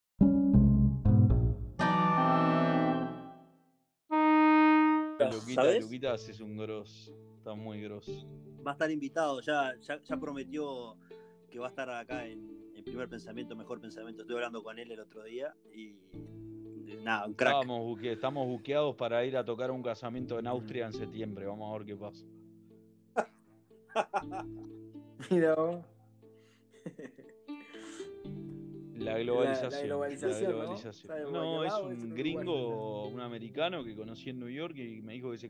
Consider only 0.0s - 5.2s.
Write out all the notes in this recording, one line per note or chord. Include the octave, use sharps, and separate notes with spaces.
G3 C#4
B1 C3 G#3
G#2 B2
A#1
E3 F#3 D4 D#4 D5
B1 C4 E5 G5
D#4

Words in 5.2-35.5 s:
No, Luquita, ¿sabes? Luquitas es un grosso. Está muy grosso. Va a estar invitado, ya, ya, ya prometió que va a estar acá en, Primer Pensamiento, Mejor Pensamiento. Estuve hablando con él el otro día y. Nada, un crack. Estamos, estamos buqueados para ir a tocar un casamiento en Austria en septiembre. Vamos a ver qué pasa. Mira. La globalización. ¿no? es un gringo, un americano que conocí en New York y me dijo que se